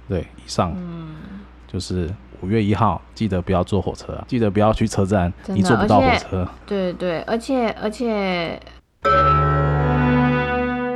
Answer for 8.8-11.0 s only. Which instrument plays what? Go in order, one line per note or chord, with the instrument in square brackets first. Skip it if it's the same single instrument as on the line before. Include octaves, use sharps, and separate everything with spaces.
[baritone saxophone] D2 [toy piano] G#4 C#5 E6
[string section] B3